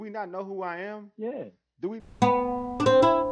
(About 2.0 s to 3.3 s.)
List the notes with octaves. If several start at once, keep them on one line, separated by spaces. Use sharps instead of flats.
B3
D4
C4
E4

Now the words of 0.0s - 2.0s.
we not know who I am? Yeah, Do we